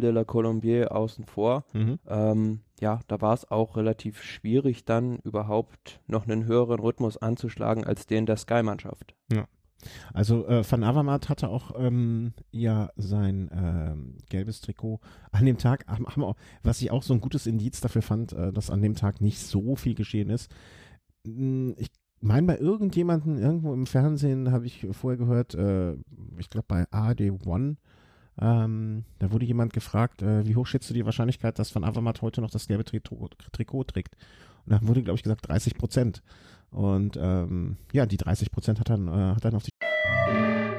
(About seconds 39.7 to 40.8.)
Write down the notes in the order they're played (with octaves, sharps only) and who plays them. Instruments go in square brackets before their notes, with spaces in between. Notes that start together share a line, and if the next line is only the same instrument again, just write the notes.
[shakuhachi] D#5 [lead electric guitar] E5
[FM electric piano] F#2 B2 [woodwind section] D5
[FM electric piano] A2 A3 [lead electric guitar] G4 G#4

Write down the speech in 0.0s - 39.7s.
de la Colombier außen vor. Mhm. Ähm, ja, da war es auch relativ schwierig, dann überhaupt noch einen höheren Rhythmus anzuschlagen als den der Sky-Mannschaft. Also äh, Van Avermaet hatte auch ähm, ja sein ähm, gelbes Trikot an dem Tag, haben, haben auch, was ich auch so ein gutes Indiz dafür fand, äh, dass an dem Tag nicht so viel geschehen ist. Mm, Ich meine, bei irgendjemanden irgendwo im Fernsehen habe ich vorher gehört, äh, ich glaube bei AD One, ähm, da wurde jemand gefragt, äh, wie hoch schätzt du die Wahrscheinlichkeit, dass Van Avermaet heute noch das gelbe Trikot, Trikot trägt? Und da wurde, glaube ich, gesagt 30 Prozent. Und ähm, ja, die 30 Prozent hat dann, äh, hat dann auf die